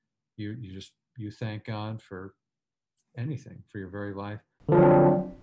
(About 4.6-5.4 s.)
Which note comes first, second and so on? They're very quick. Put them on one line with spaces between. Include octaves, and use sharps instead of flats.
D3 F3 F#3 D4 C4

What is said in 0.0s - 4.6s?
You, you just you thank God for anything for your very life.